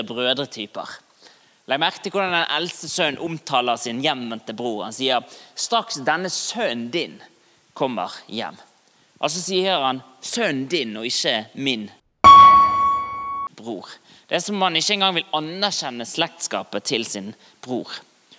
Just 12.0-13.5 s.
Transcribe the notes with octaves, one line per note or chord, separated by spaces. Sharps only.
C#6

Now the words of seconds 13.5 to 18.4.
bror. Det er som om han ikke engang vil anerkjenne slektskapet til sin bror.